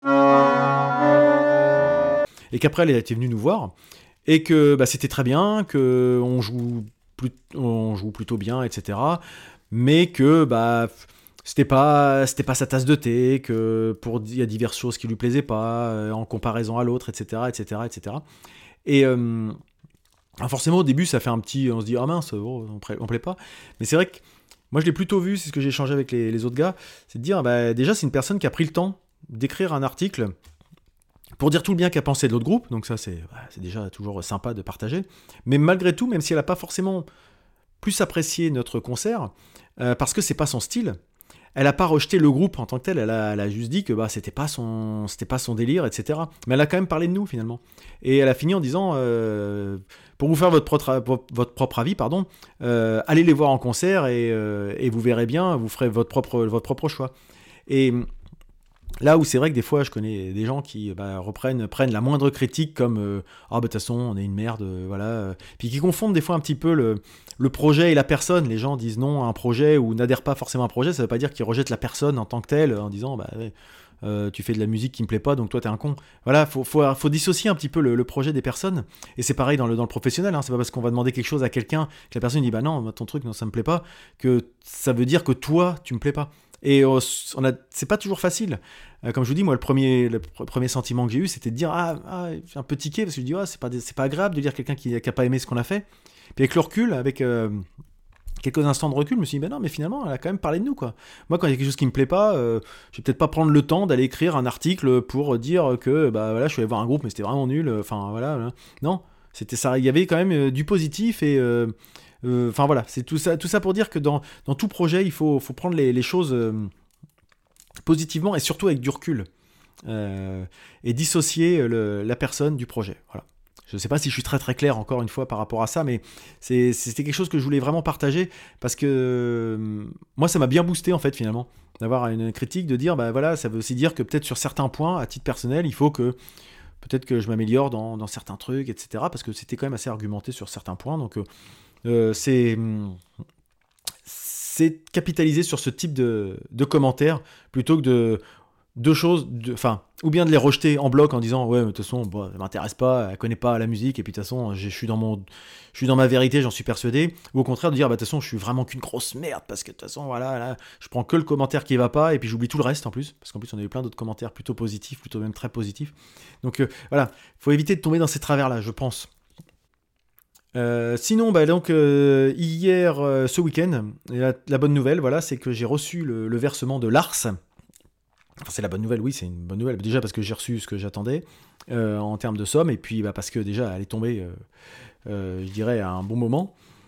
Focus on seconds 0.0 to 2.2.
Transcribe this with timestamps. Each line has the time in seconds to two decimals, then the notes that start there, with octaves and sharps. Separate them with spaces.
0.05 C#3 C#4
0.29 B3
0.52 C#3
0.76 B3
0.99 C#3 D4
1.22 C#3
1.46 C#3
1.70 E2
1.92 C#3